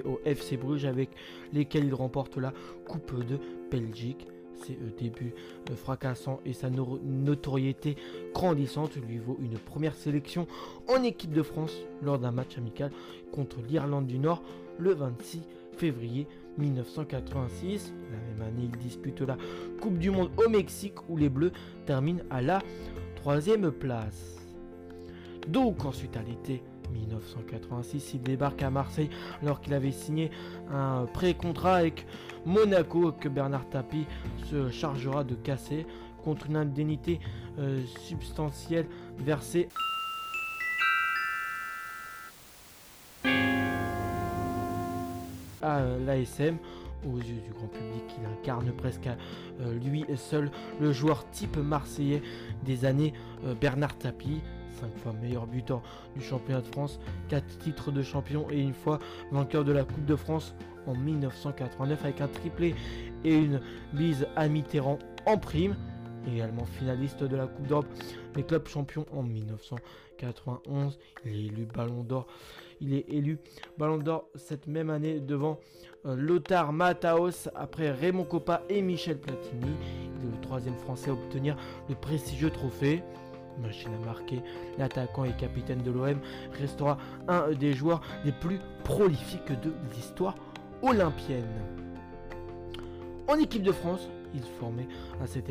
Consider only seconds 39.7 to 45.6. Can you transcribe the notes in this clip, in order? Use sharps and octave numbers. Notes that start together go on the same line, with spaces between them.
E6 F7
E7
B6
E6 F6 G6 D7 E7 F7
A6
G#1 E2 G2 C4 F4 G4 G#4 C#5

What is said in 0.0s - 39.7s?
au FC Bruges avec lesquels il remporte la Coupe de Belgique. Ses débuts euh, fracassants et sa no- notoriété grandissante lui vaut une première sélection en équipe de France lors d'un match amical contre l'Irlande du Nord le 26 février 1986. La même année, il dispute la Coupe du Monde au Mexique où les Bleus terminent à la troisième place. Donc ensuite à l'été 1986, il débarque à Marseille alors qu'il avait signé un pré-contrat avec Monaco que Bernard Tapie se chargera de casser contre une indemnité euh, substantielle versée